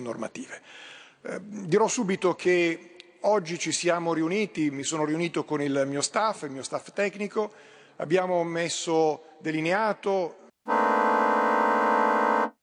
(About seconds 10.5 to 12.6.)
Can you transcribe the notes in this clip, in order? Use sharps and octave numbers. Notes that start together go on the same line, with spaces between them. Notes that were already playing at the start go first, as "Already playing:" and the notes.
A3 A#3 C4 D4 D#4 B4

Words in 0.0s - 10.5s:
normative. Eh, dirò subito che oggi ci siamo riuniti, mi sono riunito con il mio staff, il mio staff tecnico, abbiamo messo delineato